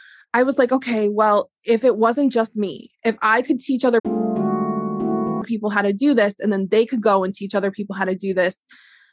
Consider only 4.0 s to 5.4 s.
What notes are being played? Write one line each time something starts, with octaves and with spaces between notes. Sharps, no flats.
G3 A3 C4 D4 F4 G#4
D#3 G#3 F#4
A3 A#3 C4 E4 F#4
E3